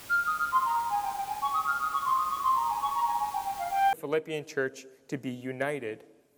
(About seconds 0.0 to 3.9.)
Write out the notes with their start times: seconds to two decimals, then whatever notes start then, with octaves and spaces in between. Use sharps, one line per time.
0.10 F6
0.27 D#6
0.39 F6
0.52 C6
0.66 A#5
0.90 G#5
1.03 G5
1.16 G5
1.29 G#5
1.42 C#6
1.54 D#6
1.67 F6
1.80 D#6
1.93 C#6
2.05 C6
2.18 D#6
2.31 C#6
2.43 C6
2.56 A#5
2.70 G#5
2.82 C#6
2.95 A#5
3.07 G#5
3.20 G#5
3.33 G5
3.46 G5
3.59 F5
3.71 G5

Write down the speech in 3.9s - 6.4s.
Philippian church to be united.